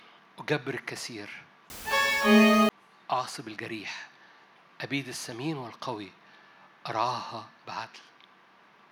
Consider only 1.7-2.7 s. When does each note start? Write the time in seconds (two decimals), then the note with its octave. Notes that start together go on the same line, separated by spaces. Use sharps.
1.86 C#5 A5
2.24 A3 G#4 D#5